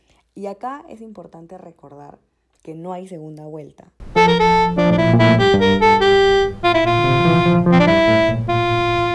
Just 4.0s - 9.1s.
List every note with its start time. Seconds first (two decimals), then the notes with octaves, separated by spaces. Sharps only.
4.16 F3 A4
4.28 A#4
4.40 A4
4.77 F3 D4
4.90 A2 D4
4.98 A#2 E4
5.13 A#2
5.19 A2 E4
5.39 G2 G4
5.54 G2
5.61 A#4
5.81 A4
6.01 G4
6.63 A2 F4
6.74 E4
6.84 A#2 F4
6.99 D3
7.04 C3
7.19 F3
7.25 E3
7.46 F3
7.66 F3
7.72 C4
7.80 D4
7.87 G2 E4
8.08 A2
8.28 A#2
8.49 F4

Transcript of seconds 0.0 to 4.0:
Y acá es importante recordar que no hay segunda vuelta.